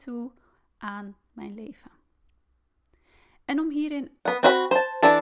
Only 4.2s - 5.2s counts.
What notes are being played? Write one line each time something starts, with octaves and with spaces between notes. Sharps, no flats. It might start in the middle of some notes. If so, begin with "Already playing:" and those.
B3 F#5
C4 F#4 E5 B5
C5 A5
E3 D4 E4 A4